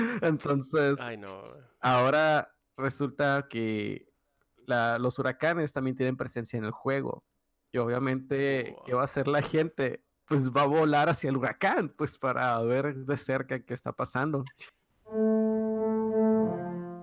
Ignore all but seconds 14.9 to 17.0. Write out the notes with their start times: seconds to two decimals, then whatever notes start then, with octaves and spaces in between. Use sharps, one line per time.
15.08 A3
15.75 A3
16.09 A3
16.43 F3